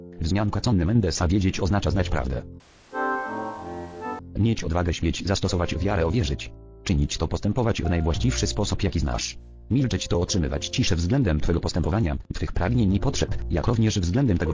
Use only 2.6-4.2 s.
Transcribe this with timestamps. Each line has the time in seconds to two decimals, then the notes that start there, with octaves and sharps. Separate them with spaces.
2.93 C4 D4 G4 A4 C5
3.26 A2 A3 D#4
3.54 F2
3.87 F2
4.01 G2 B3 A4 A5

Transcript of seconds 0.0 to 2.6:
Wzmianka Conny Mendesa wiedzieć oznacza znać prawdę.